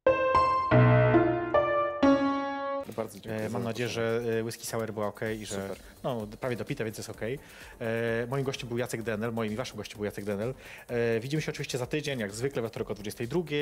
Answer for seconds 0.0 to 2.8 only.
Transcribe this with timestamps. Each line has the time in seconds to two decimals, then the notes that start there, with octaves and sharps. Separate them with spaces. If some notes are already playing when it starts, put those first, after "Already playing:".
0.07 C5
0.35 C6
0.71 B1
1.14 F4
1.54 D5
2.03 C#4